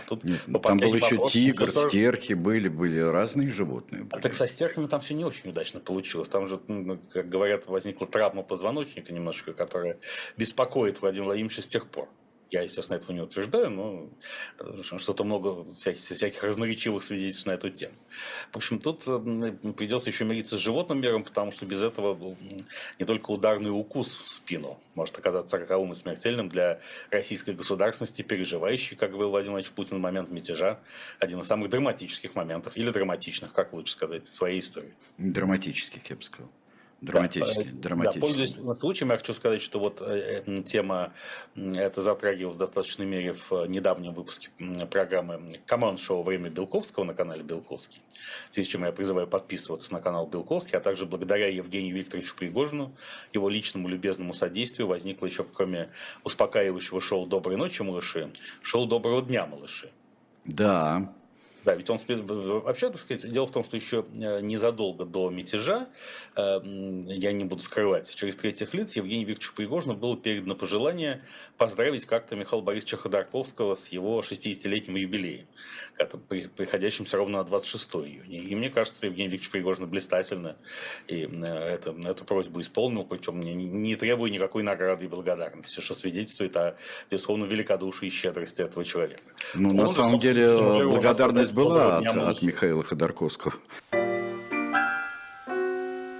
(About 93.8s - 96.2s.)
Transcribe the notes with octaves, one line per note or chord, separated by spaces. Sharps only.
A#2 G3 D5 B6
A#3 D4 A#4 B6 D7
G5 E6 F6 G6 G#6 E7
C4 F#4